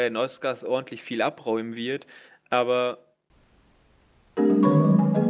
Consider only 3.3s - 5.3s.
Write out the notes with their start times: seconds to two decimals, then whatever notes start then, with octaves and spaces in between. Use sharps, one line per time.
4.37 A3 C4 D4 G4 A#4
4.50 G3
4.63 D3 D#3 B4 C#5 B5 C#6
4.80 F#3 G#3
4.99 G#5
5.15 A#3 G#4 B4 D#5